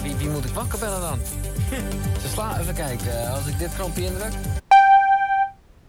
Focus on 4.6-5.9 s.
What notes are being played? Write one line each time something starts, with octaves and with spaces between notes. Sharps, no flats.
G5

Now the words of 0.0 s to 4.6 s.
Wie, wie moet ik wakker bellen dan? Ze slaan even kijken. Als ik dit knopje indruk...